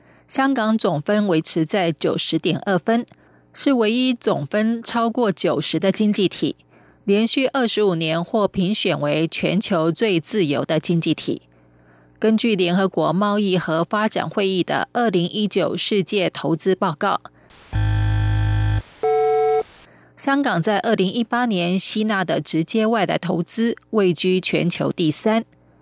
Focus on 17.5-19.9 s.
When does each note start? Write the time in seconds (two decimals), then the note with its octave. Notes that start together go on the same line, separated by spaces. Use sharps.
17.73 G#1 G#2
19.03 A4 F#5